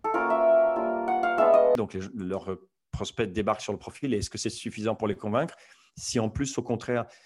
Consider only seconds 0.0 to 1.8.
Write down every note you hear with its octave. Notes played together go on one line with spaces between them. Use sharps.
A4
F#3 A#3 C#4 F4 A#4
E5
G3 A#3 D4 F4
F#5
F5
G#3 B3 D4 F4 E5
D#5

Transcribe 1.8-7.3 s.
Donc leurs prospects débarquent sur le profil et est-ce que c'est suffisant pour les convaincre? Si en plus, au contraire,